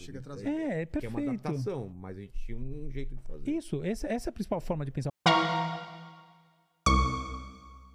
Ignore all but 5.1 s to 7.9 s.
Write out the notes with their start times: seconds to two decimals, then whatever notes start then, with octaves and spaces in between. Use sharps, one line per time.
5.26 E3 F5 A#5 C#6 F6
6.86 C2 C#6